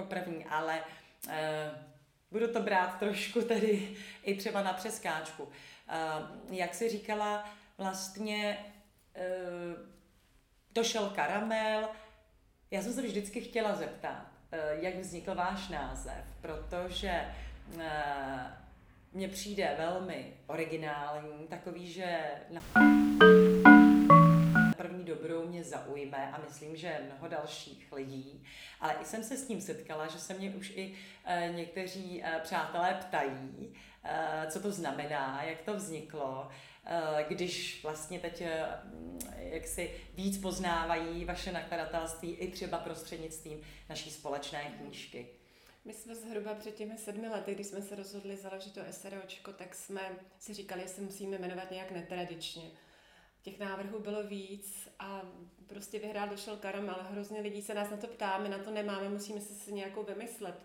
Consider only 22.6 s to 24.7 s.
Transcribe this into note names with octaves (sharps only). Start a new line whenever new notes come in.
A3 D4
F#3 A4
A3 D4
E3
A3